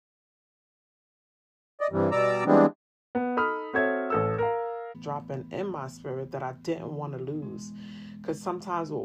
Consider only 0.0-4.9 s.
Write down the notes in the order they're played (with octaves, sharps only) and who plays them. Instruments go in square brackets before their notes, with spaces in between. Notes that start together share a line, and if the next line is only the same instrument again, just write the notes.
[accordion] D5 D#5
G2 C3 E3 G3
B2 G3 D5 A#5 D6 E6
E3 G3 G#3 B3 C4 D4
[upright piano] B3
D#4 A4 B5 D#6 F6
C4 F#4 A4 C#5 E5 G#6
A1 A4 E6
A#4 F5